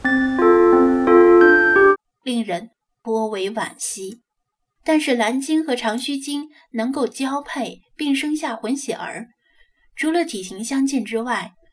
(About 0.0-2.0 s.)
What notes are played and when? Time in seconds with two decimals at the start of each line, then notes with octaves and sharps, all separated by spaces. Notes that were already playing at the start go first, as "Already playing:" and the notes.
0.04 C4 A6
0.39 F4 A4
0.73 C4
1.07 F4 A4
1.41 D4 G6
1.76 G4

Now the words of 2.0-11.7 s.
令人颇为惋惜。但是蓝鲸和长须鲸能够交配并生下混血儿，除了体型相近之外，